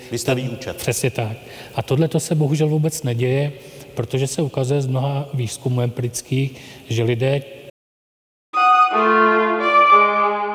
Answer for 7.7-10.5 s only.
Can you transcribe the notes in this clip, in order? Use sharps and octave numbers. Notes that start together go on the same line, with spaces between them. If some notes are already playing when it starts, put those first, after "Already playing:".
F#5 D#6
A3 F4
D5 D6
G#3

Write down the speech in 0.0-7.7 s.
Vystaví účet. Přesně tak. A tohle to se bohužel vůbec neděje protože se ukazuje z mnoha výzkumů empirických, že lidé,